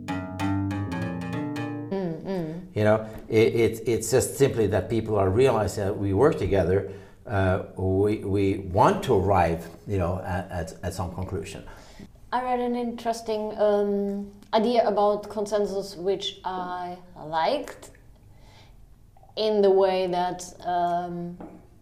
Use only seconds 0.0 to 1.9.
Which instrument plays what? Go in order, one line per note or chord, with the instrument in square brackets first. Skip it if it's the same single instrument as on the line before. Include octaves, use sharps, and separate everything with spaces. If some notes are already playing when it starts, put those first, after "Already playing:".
Already playing: [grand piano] G1
[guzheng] F#2
[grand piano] G1 [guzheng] G2
[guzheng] G#2
[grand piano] F2 [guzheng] A2
[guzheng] A#2
A#2
[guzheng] B2 [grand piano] D3
[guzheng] A#2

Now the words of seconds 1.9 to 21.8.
Mm, mm. You know, it, it, it's just simply that people are realizing that we work together. Uh, we, we want to arrive, you know, at, at, at some conclusion. I read an interesting um, idea about consensus, which I liked, in the way that um,